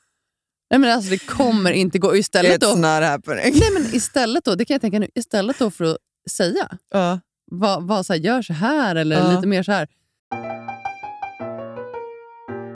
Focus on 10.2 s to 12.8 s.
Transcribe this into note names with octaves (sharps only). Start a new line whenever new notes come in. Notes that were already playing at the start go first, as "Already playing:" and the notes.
A#2 G5
E5
G5
G5
G5
G#5
G5
A#2 E5
C#5
B4
A#4
A#2 G4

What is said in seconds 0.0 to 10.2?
Nej, men alltså, det kommer inte gå. Istället It's då, not happening. nej, men istället då, det kan jag tänka nu, istället då för att säga, Ja. Vad, vad, så här, gör så här eller Ja. lite mer så här,